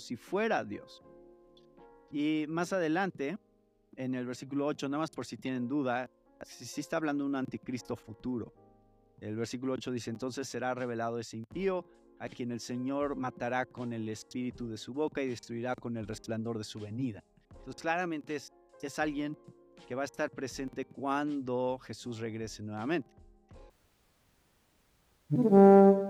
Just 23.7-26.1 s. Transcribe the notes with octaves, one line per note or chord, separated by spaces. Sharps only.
D3
B3
A3
G3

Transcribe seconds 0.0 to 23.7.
si fuera Dios. Y más adelante, en el versículo 8, nada más por si tienen duda, si está hablando de un anticristo futuro. El versículo 8 dice, entonces será revelado ese impío, a quien el Señor matará con el espíritu de su boca y destruirá con el resplandor de su venida. Entonces claramente es, es alguien que va a estar presente cuando Jesús regrese nuevamente.